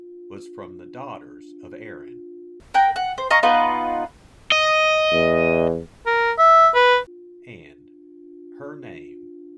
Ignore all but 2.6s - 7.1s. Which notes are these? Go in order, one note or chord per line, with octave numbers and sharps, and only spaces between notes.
A#4 F#5 G5
F#5
C5
D#5 F5 A#5 C#6
B3 D#4 F4 B4
D#5
E2
A#4
E5
B4